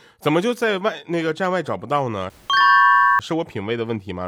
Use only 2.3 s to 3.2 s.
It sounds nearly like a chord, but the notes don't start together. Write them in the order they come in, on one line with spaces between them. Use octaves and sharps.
C#6 G6 A6 B5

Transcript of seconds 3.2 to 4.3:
是我品味的问题吗？